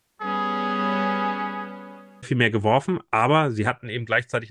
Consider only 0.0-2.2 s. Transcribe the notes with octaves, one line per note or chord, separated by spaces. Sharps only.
G3 B3 C#4 G#4